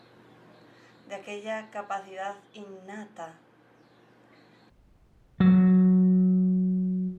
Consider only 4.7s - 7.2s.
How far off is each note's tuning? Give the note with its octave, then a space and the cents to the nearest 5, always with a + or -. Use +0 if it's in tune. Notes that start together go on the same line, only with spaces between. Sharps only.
F#3 -5